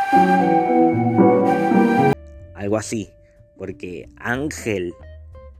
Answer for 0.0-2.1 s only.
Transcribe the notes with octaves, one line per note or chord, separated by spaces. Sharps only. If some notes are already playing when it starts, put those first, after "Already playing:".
Already playing: G5
F#3 C#4
E3 F#5
B3 E4
A#2
G3 C#4 F#4 B4
E3 G5
G3 A#3
C#3